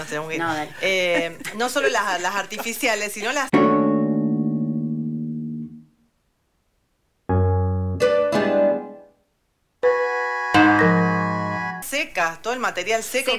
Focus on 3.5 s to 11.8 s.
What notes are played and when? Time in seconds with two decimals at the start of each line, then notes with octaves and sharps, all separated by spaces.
3.53 D#2 A3 C#4 D4 F#4 C#5
7.29 F#2 G#5
8.00 D4 B4 D5
8.32 G3 G#3 B3 D4 E4
9.83 F#4 B4 G#5 B5
10.54 G#2
10.79 F3 A#4 A#6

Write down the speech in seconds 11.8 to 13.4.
secas, todo el material seco,